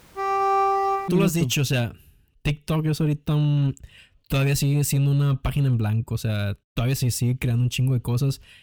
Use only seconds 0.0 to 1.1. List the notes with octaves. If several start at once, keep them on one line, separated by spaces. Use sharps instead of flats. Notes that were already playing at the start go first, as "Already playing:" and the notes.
G4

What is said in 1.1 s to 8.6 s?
tú lo has dicho, o sea, TikTok es ahorita un, todavía sigue siendo una página en blanco, o sea, todavía se sigue creando un chingo de cosas